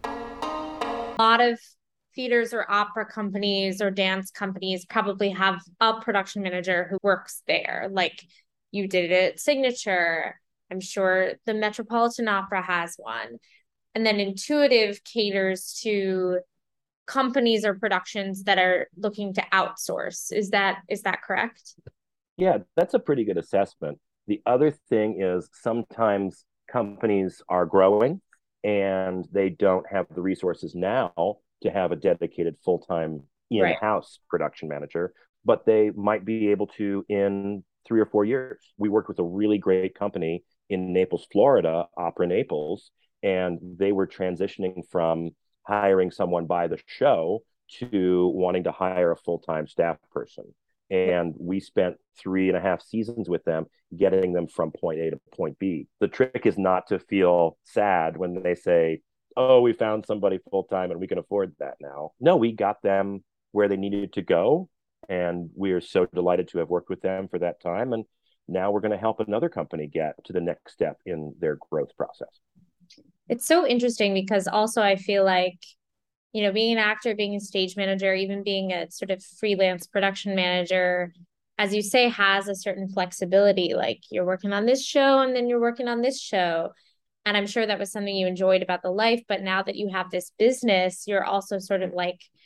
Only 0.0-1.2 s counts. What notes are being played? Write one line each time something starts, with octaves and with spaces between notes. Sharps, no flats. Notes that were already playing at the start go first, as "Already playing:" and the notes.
A#3 C#4
C4 D#4
A#3 C#4